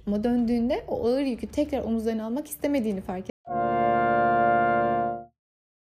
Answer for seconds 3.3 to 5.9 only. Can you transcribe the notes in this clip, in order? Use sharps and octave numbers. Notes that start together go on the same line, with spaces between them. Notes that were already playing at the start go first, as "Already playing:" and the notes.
D2 A#2 C5 D5 F5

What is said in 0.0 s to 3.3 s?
ama döndüğünde o ağır yükü tekrar omuzlarına almak istemediğini fark